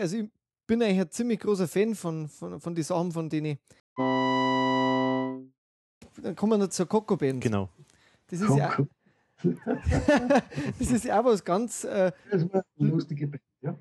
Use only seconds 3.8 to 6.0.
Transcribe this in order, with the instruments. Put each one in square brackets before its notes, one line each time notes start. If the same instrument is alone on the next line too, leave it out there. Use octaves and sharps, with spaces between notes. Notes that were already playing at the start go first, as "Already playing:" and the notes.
[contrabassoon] C3 [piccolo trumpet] B5